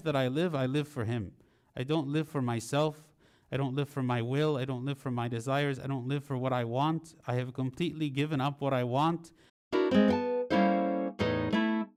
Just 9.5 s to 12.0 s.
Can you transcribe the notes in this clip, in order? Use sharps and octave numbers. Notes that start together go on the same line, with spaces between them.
D4 E4 F#4 A#4
G#3 C4
B3 G5 A5
G3 A#3 C#4 E4 A4 C5
E2 A2 D#4 A4
A3 E4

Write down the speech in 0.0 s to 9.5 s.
that I live, I live for him. I don't live for myself. I don't live for my will. I don't live for my desires. I don't live for what I want. I have completely given up what I want